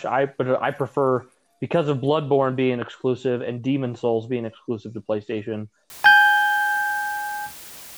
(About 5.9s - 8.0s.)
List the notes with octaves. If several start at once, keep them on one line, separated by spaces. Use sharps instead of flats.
G#5 G6